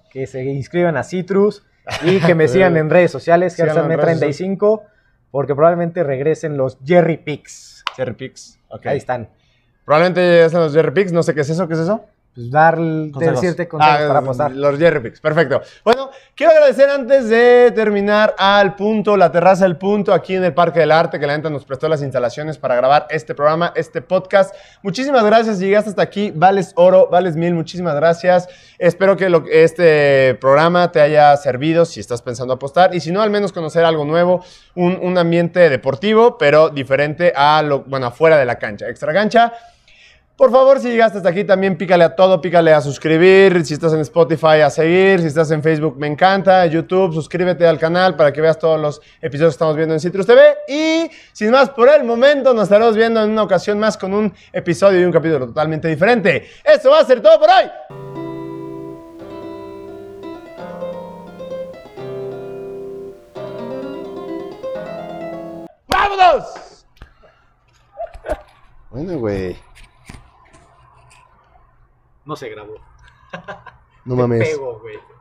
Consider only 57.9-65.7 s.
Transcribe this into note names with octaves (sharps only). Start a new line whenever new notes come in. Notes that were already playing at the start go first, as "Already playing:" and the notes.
Already playing: E2 C#3 G3
E4
G#2 G3
E4
E4
F4
E4
F4
E5
G2 F3 G#3 F5
C#5
C5
A#4
F4
C5
C5
E5
G#4
E2 C3 G3 G4
F4
F2 C3 G3 E4
C#4
A#3
C4
C#4
E4
F4
F4
E4
F4
G#4
C5
F2 E3 G#3 C#5
E5
F5
F5
E5
C#5